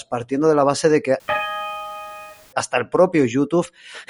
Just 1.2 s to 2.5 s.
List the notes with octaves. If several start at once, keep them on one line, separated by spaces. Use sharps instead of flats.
D#5 G#5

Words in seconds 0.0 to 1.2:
partiendo de la base de que